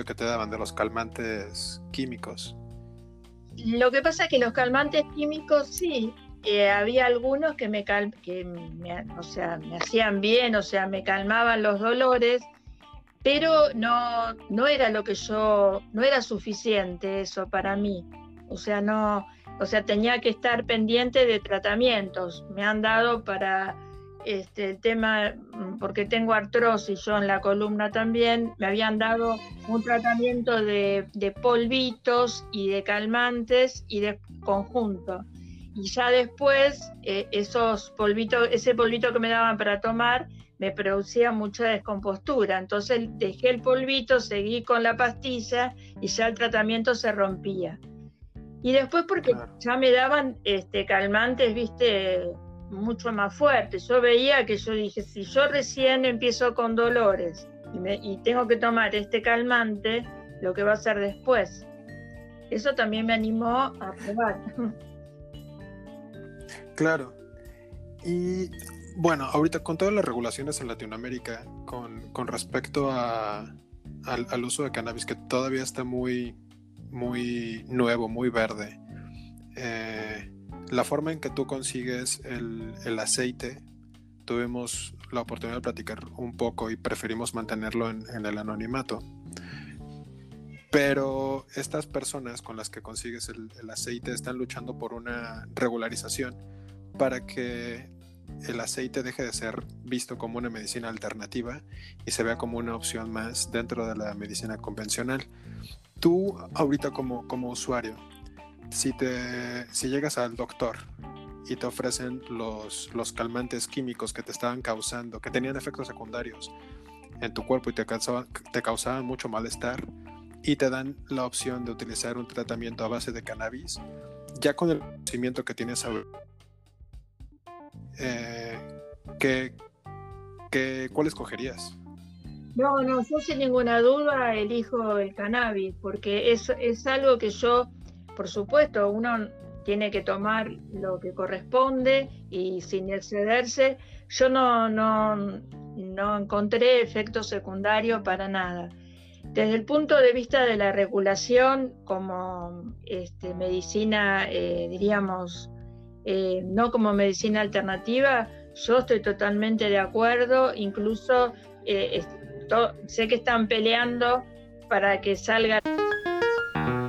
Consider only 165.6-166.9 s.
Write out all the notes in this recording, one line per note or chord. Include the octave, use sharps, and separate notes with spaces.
D#4
G#4
G#6
F4
A#4
F6
D#2
B2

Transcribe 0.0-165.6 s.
que te daban, de los calmantes químicos? Lo que pasa es que los calmantes químicos sí, eh, había algunos que me, que o sea, me hacían bien, o sea, me calmaban los dolores, pero no, no era lo que yo, no era suficiente eso para mí. O sea, no, o sea, tenía que estar pendiente de tratamientos. Me han dado para este, el tema, mm, porque tengo artrosis yo en la columna también, me habían dado un tratamiento de, polvitos y de calmantes y de conjunto. Y ya después, eh, esos polvitos, ese polvito que me daban para tomar, me producía mucha descompostura. Entonces dejé el polvito, seguí con la pastilla y ya el tratamiento se rompía. Y después porque ya me daban este, calmantes, viste, mucho más fuertes. Yo veía que yo dije, si yo recién empiezo con dolores y, tengo que tomar este calmante, lo que va a ser después. Eso también me animó a probar. Claro. Y bueno, ahorita con todas las regulaciones en Latinoamérica con, con respecto a, al uso de cannabis que todavía está muy muy nuevo, muy verde. Eh, la forma en que tú consigues el, aceite, tuvimos la oportunidad de platicar un poco y preferimos mantenerlo en, el anonimato. Pero estas personas con las que consigues el, el, aceite están luchando por una regularización para que el aceite deje de ser visto como una medicina alternativa y se vea como una opción más dentro de la medicina convencional tú ahorita como, como usuario, si, te, si llegas al doctor y te ofrecen los, los calmantes químicos que te estaban causando, que tenían efectos secundarios en tu cuerpo y te causaban, te causaban mucho malestar, y te dan la opción de utilizar un tratamiento a base de cannabis, ya con el conocimiento que tienes ahora, eh, ¿qué, qué, ¿cuál escogerías? No, no, yo sin ninguna duda elijo el cannabis, porque es, es algo que yo, por supuesto, uno tiene que tomar lo que corresponde y sin excederse. Yo no, no, no encontré efectos secundarios para nada. Desde el punto de vista de la regulación, como este, medicina, eh, diríamos, eh, no como medicina alternativa, yo estoy totalmente de acuerdo, incluso eh, sé que están peleando para que salga